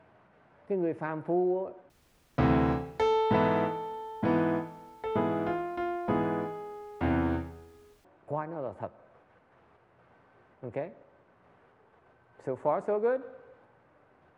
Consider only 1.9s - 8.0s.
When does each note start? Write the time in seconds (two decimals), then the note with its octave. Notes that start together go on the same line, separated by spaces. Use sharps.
2.38 D2 C3 E3
3.00 A4
3.31 G#2 E3 B3 E4
4.23 G#2 E3 B3 E4
5.04 A4
5.15 G#2 E3 B3 E4 G#4
5.46 F4
5.77 F4
6.08 G#2 E3 B3 E4 G#4
7.01 E2 C3 E3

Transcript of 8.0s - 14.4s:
coi nó là thật okay so far so good